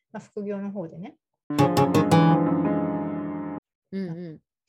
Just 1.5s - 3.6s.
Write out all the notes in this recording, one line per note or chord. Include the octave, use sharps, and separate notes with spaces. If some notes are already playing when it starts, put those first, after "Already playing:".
Already playing: D3
C#3 F3
F#2 C#3
D#3 G#3
D3 E3
F3
F#2
G#3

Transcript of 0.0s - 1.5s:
まあ、副業の方でね、